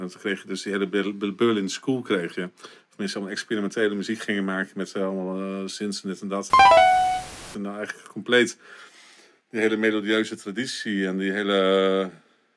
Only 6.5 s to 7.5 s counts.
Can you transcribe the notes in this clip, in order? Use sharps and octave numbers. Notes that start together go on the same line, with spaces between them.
C6
G5
B5
E5
F#5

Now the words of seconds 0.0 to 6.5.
En toen kreeg je dus die hele Berlin School kreeg je. Of mensen allemaal experimentele muziek gingen maken met allemaal uh, synths en dit en dat.